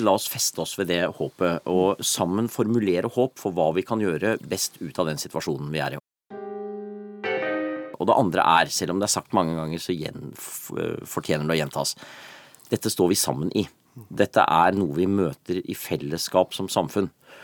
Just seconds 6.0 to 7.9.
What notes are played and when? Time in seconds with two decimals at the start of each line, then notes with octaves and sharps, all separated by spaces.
6.30 G#3 G4
7.24 G4 A4 C5 F#5
7.42 D#4